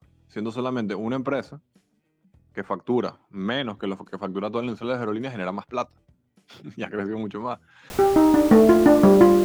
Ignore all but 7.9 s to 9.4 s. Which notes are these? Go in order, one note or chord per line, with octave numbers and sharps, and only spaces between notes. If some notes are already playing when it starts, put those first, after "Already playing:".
G4
D#4
D4
A3
F4
D4
G3
F4